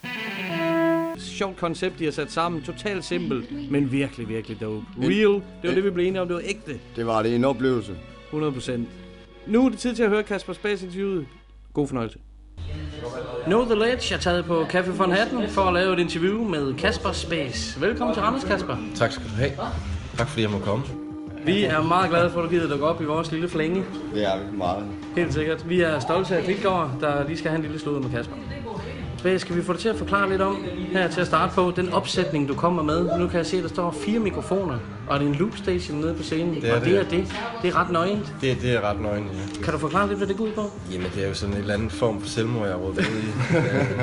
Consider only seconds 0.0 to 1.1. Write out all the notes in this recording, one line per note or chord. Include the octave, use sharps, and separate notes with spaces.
B3
A3
G3
F#3
E3 E4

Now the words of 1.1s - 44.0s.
Sjovt koncept, de har sat sammen. Totalt simpelt, men virkelig, virkelig dope. Real, det var det, vi blev enige om. Det var ægte. Det var det en oplevelse. 100%. Nu er det tid til at høre Kasper Space interviewet. God fornøjelse. Know The Ledge er taget på Café von Hatten for at lave et interview med Kasper Space. Velkommen til Randers, Kasper. Tak skal du have. Tak fordi jeg må komme. Vi er meget glade for, at du gider dukke op i vores lille flænge. Det er vi meget. Helt sikkert. Vi er stolte af Klitgaard, der lige skal have en lille sludder med Kasper. Space, skal vi få dig til at forklare lidt om, her til at starte på, den opsætning, du kommer med. Nu kan jeg se, at der står fire mikrofoner, og det er en loop station nede på scenen. Det er og det, det. er det. Det er ret nøgent. Det, det er ret nøgen, ja. Kan du forklare lidt, hvad det går ud på? Jamen, det er jo sådan en eller anden form for selvmord, jeg har rådet i.